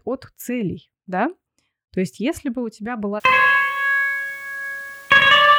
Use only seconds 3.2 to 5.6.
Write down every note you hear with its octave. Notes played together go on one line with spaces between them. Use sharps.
C5
C#5
C#5
C#5
D5